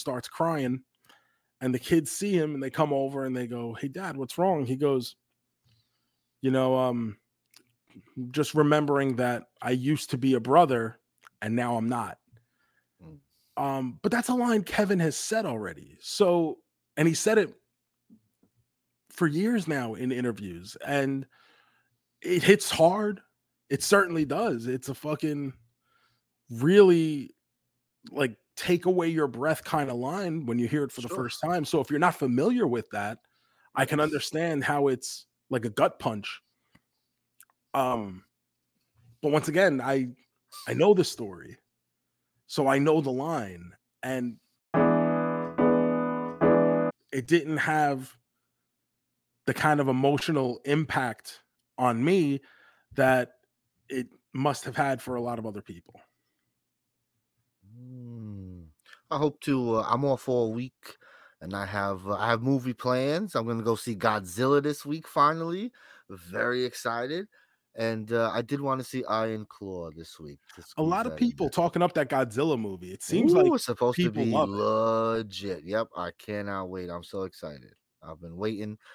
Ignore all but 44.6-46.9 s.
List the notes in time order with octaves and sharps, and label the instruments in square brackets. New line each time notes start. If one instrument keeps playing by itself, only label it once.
[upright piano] E3 G#3 B3 D4
E3 G#3 B3 D4
E3 G#3 B3 D4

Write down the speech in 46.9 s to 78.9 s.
it didn't have the kind of emotional impact on me that it must have had for a lot of other people. Mm. I hope to. Uh, I'm off for a week, and I have uh, I have movie plans. I'm gonna go see Godzilla this week. Finally, very excited. And uh, I did want to see Iron Claw this week. A lot of people talking up that Godzilla movie. It seems Ooh, like it's supposed to be it. legit. Yep, I cannot wait. I'm so excited. I've been waiting